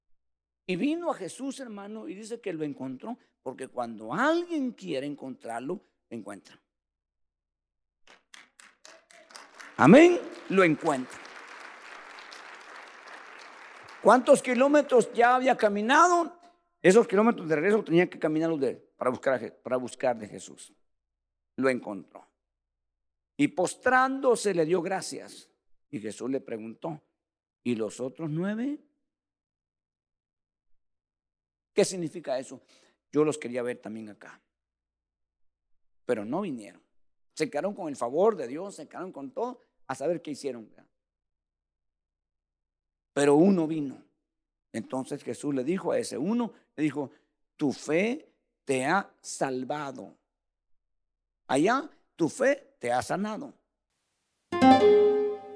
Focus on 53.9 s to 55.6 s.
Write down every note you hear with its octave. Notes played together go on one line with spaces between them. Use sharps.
F4
C4
D5
G#4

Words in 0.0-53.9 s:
Y vino a Jesús, hermano, y dice que lo encontró, porque cuando alguien quiere encontrarlo, lo encuentra. Amén, lo encuentra. ¿Cuántos kilómetros ya había caminado? Esos kilómetros de regreso tenía que caminarlos de, para, buscar, para buscar de Jesús. Lo encontró. Y postrándose le dio gracias. Y Jesús le preguntó, ¿Y los otros nueve? ¿Qué significa eso? Yo los quería ver también acá. Pero no vinieron. Se quedaron con el favor de Dios, se quedaron con todo, a saber qué hicieron. Pero uno vino. Entonces Jesús le dijo a ese uno, le dijo, tu fe te ha salvado. Allá tu fe te ha sanado,